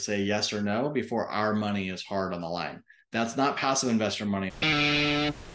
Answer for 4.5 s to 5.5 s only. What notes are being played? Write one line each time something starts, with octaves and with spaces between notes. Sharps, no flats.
D#3
D3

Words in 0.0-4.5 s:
say yes or no before our money is hard on the line. That's not passive investor money